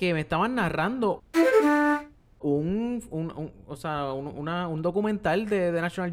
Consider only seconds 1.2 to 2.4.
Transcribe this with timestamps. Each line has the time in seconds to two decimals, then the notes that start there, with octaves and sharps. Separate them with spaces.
1.35 E4
1.44 C5
1.53 A4
1.62 D4